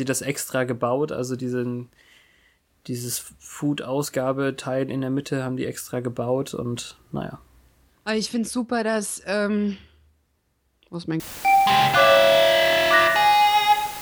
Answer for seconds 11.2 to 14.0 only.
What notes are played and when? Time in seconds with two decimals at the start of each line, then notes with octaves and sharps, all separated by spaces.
11.45 G5 D7
11.67 G#3 G4
11.94 F4 C#5 E5 D6 F#6
12.91 D6 F#6 A#6
13.16 G#4